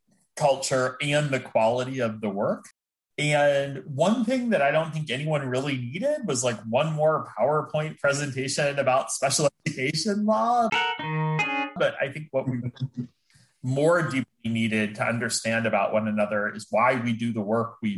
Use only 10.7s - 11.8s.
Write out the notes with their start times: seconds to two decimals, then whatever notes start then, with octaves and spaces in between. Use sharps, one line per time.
10.72 A4 A#4 F#5
10.99 D#3 D#4
11.39 C#4 D4 G#4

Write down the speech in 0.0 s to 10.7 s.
culture and the quality of the work. And one thing that I don't think anyone really needed was like one more PowerPoint presentation about special education law.